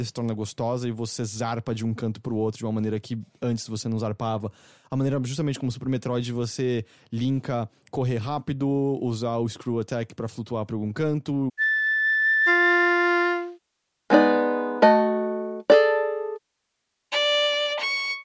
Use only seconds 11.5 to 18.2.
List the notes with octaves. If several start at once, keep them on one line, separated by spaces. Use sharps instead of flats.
A6
F4
G#3 B3 D#4 D5
A3 F#4 D#5
G#4 A4 D5
D5
C#6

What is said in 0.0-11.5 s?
se torna gostosa e você zarpa de um canto pro outro de uma maneira que antes você não zarpava. A maneira justamente como Super Metroid você linka correr rápido, usar o Screw Attack pra flutuar pra algum canto,